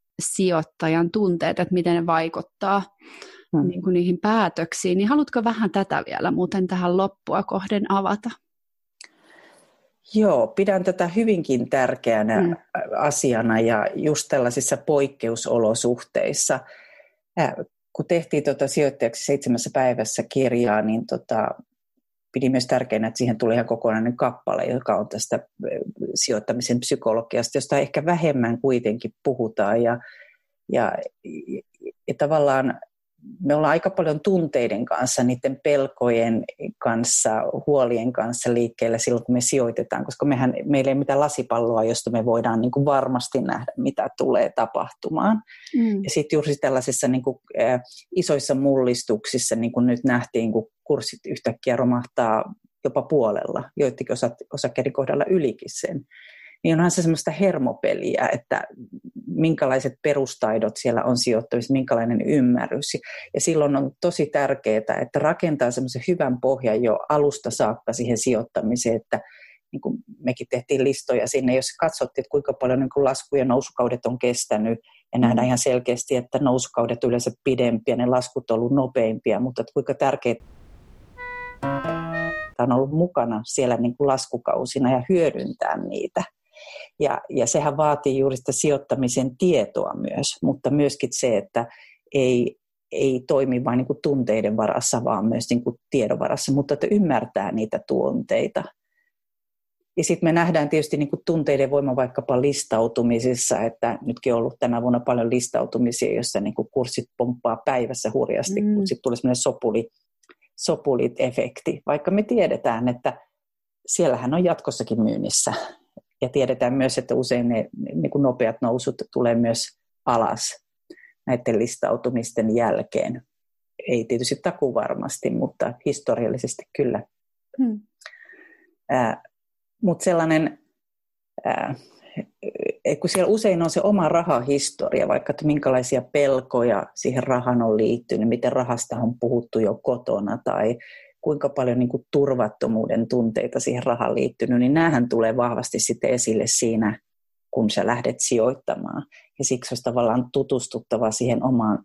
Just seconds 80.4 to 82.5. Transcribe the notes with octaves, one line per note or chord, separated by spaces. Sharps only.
B4
C#3 C4
E3 E5
D#5